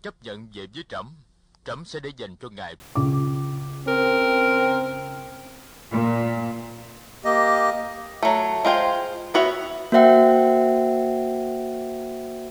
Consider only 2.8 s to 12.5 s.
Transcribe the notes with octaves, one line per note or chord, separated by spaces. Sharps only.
C#2 D6
C4 A#4
A#2
A#3 G4 D#5
F#3 A3
G#3 F4 C5 G5
B3 F#4 C#5 E5
A#3 F#4 C5 E5 F#5 G5